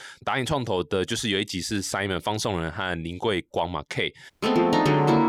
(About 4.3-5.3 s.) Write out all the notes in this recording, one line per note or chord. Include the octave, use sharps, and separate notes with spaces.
G#3 A3 B3 C4
F3
D4 D#4 A#5
D3 F#3 G#3
A#3 E4 F#4